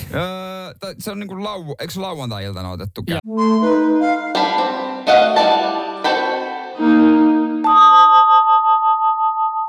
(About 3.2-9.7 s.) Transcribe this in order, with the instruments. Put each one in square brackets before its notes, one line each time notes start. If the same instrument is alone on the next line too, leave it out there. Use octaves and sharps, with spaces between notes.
[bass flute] A3
[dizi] C6
[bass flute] D#4 [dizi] B4
[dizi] F5
[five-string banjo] G3 D4 B5
C4
A3 F#4 D#5 F5 F#5
G3 E4 D5 A5
C4 F#4 A4 G5 B5
[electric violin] A#3 D#4
[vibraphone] A5 D#6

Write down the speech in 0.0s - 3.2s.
Öö, se on niin kuin lau, eikö lauantai-iltana otettu Joo.